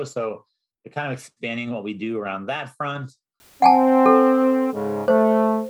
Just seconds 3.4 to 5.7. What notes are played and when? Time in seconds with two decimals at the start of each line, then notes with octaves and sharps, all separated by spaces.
3.62 C4 F#5 G#5 A5
4.06 A4
4.73 G#2 C#3
5.08 A3 C5